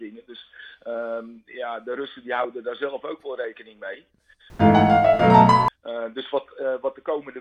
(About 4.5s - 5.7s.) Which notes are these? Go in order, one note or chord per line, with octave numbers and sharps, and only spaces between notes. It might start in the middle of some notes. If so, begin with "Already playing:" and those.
G#2 E3 A3 F5
F#5
F5
E5
B2 F#3 A3 F5
A#5
A5
B5